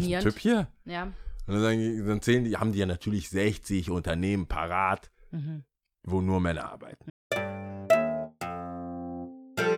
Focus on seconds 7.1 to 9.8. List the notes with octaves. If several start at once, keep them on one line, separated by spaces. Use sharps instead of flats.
G2 D5
D#2 E5
F2
F3 G3 A4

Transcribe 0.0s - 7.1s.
Diskriminierend. Typ hier? Ja. Und dann, sagen die, dann zählen die, haben die ja natürlich 60 Unternehmen parat, Mhm. wo nur Männer arbeiten.